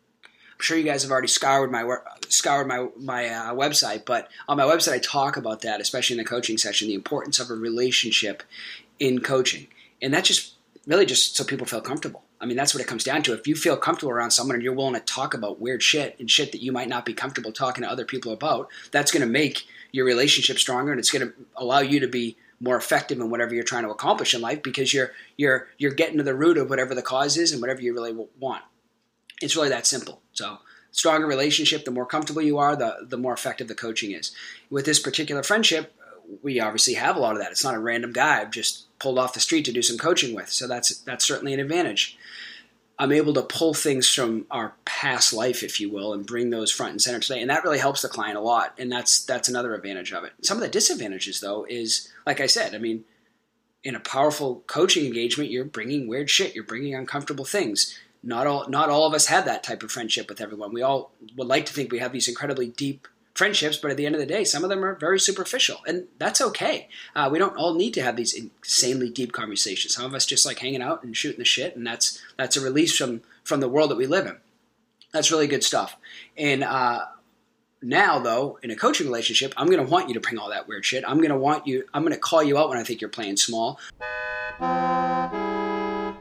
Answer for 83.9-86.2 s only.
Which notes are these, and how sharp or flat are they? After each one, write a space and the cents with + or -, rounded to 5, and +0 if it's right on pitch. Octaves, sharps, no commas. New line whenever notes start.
B4 +30 D#5 -30 G#5 +45
F3 +15 C4 -30 F4 -40
G3 +0 E4 +0 G#4 +20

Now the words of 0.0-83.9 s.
I'm sure you guys have already scoured my scoured my my uh, website, but on my website I talk about that, especially in the coaching session, the importance of a relationship in coaching, and that's just really just so people feel comfortable. I mean, that's what it comes down to. If you feel comfortable around someone and you're willing to talk about weird shit and shit that you might not be comfortable talking to other people about, that's going to make your relationship stronger and it's going to allow you to be more effective in whatever you're trying to accomplish in life because you're you're you're getting to the root of whatever the cause is and whatever you really want. It's really that simple. So, stronger relationship, the more comfortable you are, the the more effective the coaching is. With this particular friendship, we obviously have a lot of that. It's not a random guy I've just pulled off the street to do some coaching with. So that's that's certainly an advantage. I'm able to pull things from our past life, if you will, and bring those front and center today, and that really helps the client a lot. And that's that's another advantage of it. Some of the disadvantages, though, is like I said. I mean, in a powerful coaching engagement, you're bringing weird shit. You're bringing uncomfortable things. Not all not all of us have that type of friendship with everyone. We all would like to think we have these incredibly deep friendships, but at the end of the day, some of them are very superficial, and that's okay. Uh, we don't all need to have these insanely deep conversations. Some of us just like hanging out and shooting the shit, and that's that's a release from from the world that we live in. That's really good stuff. And uh, now, though, in a coaching relationship, I'm going to want you to bring all that weird shit. I'm going to want you. I'm going to call you out when I think you're playing small.